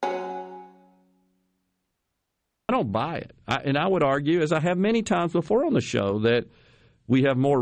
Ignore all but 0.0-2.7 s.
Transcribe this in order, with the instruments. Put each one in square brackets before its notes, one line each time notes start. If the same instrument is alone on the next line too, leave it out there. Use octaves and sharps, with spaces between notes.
[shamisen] F#3 C#4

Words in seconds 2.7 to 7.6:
don't buy it. I, and I would argue, as I have many times before on the show, that we have more